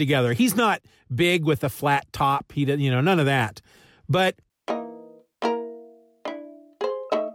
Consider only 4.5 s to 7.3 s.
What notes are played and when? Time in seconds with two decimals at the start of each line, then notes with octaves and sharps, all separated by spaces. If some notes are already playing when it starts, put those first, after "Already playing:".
4.68 E3 A#3 D#4
5.42 A#3 E4 A#4
6.25 D4 E4
6.81 G#4 C5
7.12 A3 D#4 E5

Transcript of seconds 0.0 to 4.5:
together. He's not big with a flat top. He you know none of that but